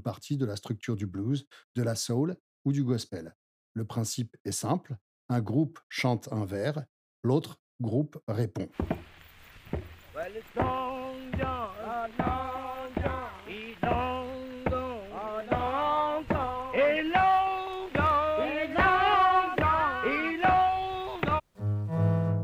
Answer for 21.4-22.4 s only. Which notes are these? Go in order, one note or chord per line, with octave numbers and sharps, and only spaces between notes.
G#2
G#2 E3